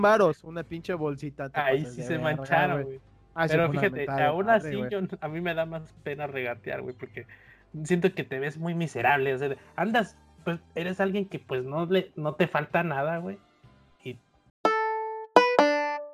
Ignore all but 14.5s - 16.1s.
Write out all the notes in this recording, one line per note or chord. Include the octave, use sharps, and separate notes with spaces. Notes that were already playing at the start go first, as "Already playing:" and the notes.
A4
B4
D4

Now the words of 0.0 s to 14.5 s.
varos, una pinche bolsita. Ahí sí se mancharon, güey. Ah, Pero fíjate, aún así yo, a mí me da más pena regatear, güey, porque siento que te ves muy miserable. O sea, andas, pues eres alguien que pues no, le, no te falta nada, güey. Y,